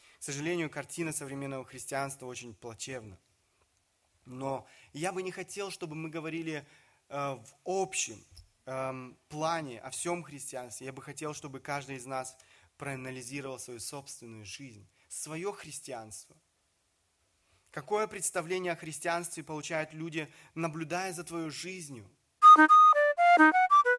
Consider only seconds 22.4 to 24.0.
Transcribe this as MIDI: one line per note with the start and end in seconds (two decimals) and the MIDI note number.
22.43 22.56 87
22.57 22.65 63
22.69 22.92 87
22.94 23.11 74
23.17 23.36 77
23.38 23.52 63
23.53 23.65 78
23.70 23.80 86
23.85 23.93 71